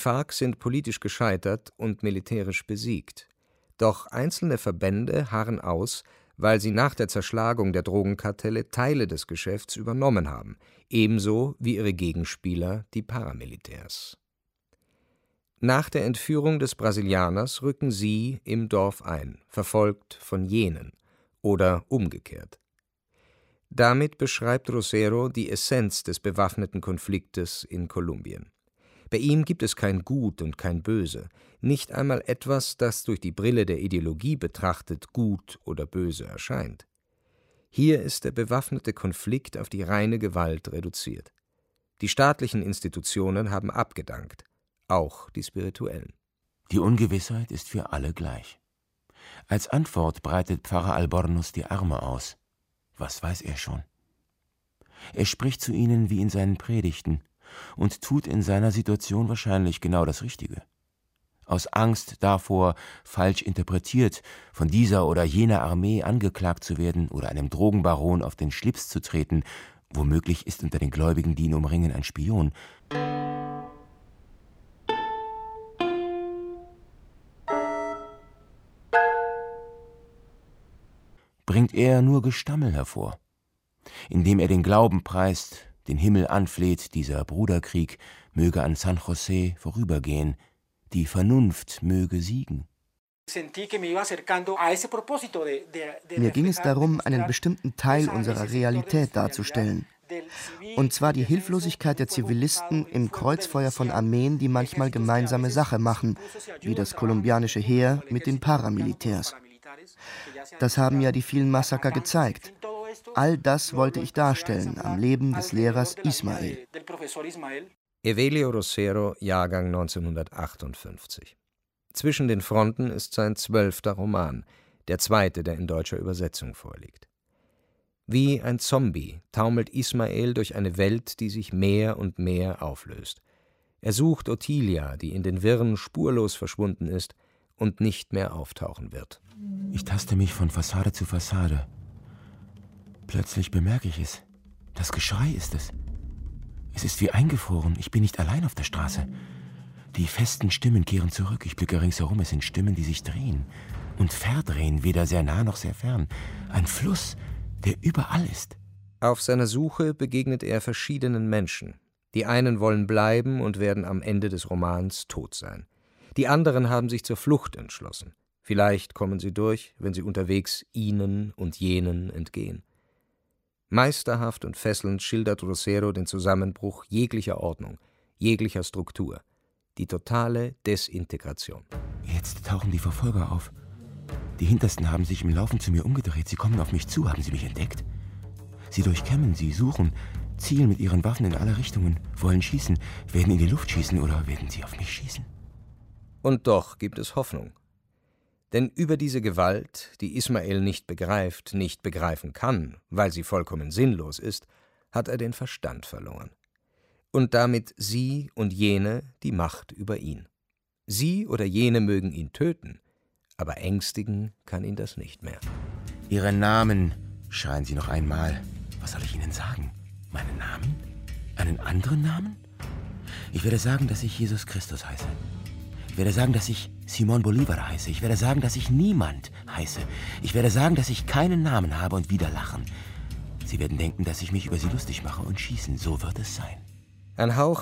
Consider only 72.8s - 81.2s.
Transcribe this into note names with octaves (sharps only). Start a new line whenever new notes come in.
D3 B3
A4
F4
D4 G#4 E5 A#5
A#4 F5 A5 F#6 G#6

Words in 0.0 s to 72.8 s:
FARC sind politisch gescheitert und militärisch besiegt. Doch einzelne Verbände harren aus, weil sie nach der Zerschlagung der Drogenkartelle Teile des Geschäfts übernommen haben, ebenso wie ihre Gegenspieler, die Paramilitärs. Nach der Entführung des Brasilianers rücken sie im Dorf ein, verfolgt von jenen oder umgekehrt. Damit beschreibt Rosero die Essenz des bewaffneten Konfliktes in Kolumbien. Bei ihm gibt es kein Gut und kein Böse, nicht einmal etwas, das durch die Brille der Ideologie betrachtet gut oder böse erscheint. Hier ist der bewaffnete Konflikt auf die reine Gewalt reduziert. Die staatlichen Institutionen haben abgedankt, auch die spirituellen. Die Ungewissheit ist für alle gleich. Als Antwort breitet Pfarrer Albornoz die Arme aus. Was weiß er schon? Er spricht zu ihnen wie in seinen Predigten und tut in seiner Situation wahrscheinlich genau das Richtige. Aus Angst davor, falsch interpretiert, von dieser oder jener Armee angeklagt zu werden oder einem Drogenbaron auf den Schlips zu treten, womöglich ist unter den Gläubigen, die ihn umringen, ein Spion,